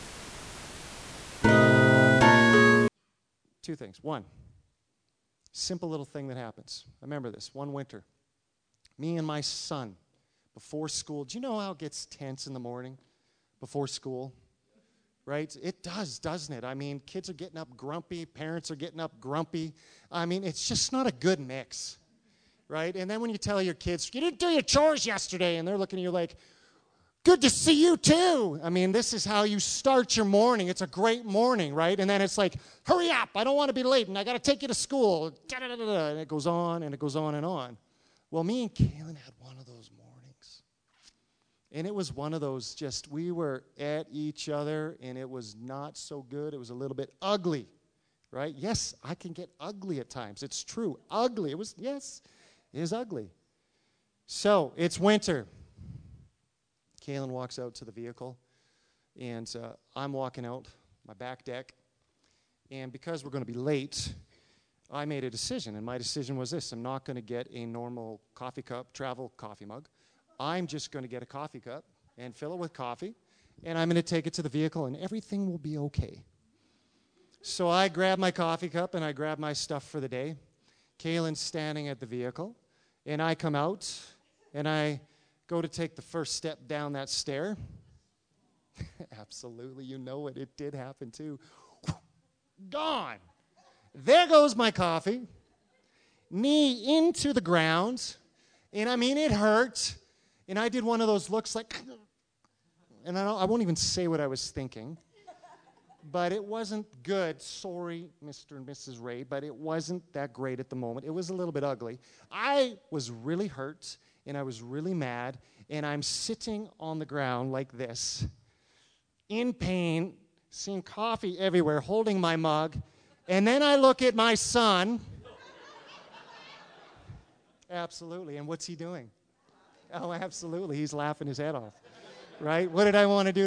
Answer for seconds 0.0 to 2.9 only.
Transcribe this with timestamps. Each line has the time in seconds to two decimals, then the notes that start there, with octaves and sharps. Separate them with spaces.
1.44 A2 C3 A#4 B4 D#5
2.21 A#2 D#4 A#4 C#5 A5
2.53 G#3